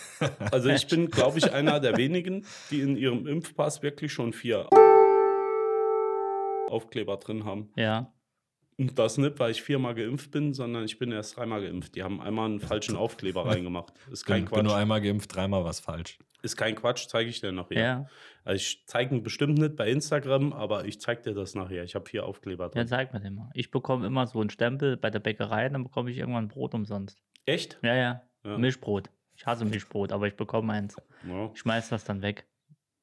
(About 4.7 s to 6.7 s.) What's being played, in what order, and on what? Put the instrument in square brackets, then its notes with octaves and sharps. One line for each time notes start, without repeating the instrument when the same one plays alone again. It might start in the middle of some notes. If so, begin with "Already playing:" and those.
[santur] G4 A4